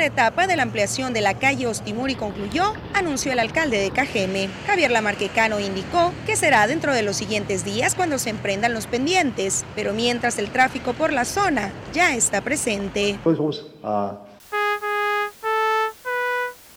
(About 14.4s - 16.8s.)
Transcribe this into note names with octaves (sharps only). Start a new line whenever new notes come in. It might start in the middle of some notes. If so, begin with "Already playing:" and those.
G#4
G#4
A4
B4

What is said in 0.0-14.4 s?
etapa de la ampliación de la calle Ostimuri concluyó, anunció el alcalde de Cajeme. Javier Lamarquecano indicó que será dentro de los siguientes días cuando se emprendan los pendientes, pero mientras el tráfico por la zona ya está presente. Pues vamos a